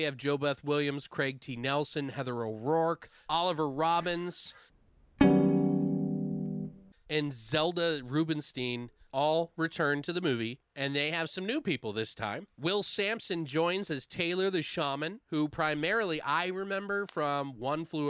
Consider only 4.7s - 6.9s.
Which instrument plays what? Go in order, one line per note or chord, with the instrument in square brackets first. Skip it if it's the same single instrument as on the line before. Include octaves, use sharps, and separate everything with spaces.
[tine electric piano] D#3 G3 B3 [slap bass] F#3 C#4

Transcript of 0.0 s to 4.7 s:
have JoBeth Williams, Craig T. Nelson, Heather O'Rourke, Oliver Robins,